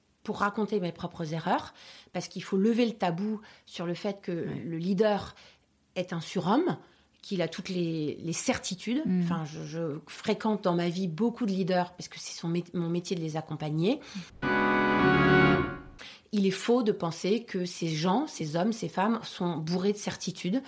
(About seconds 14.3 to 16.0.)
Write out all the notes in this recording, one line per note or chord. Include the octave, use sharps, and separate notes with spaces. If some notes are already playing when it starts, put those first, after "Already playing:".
C#3 G#3 B3 D4 F#4
D2 C#3 F#3 C#4 F#4
F4 G#4
F#4
F4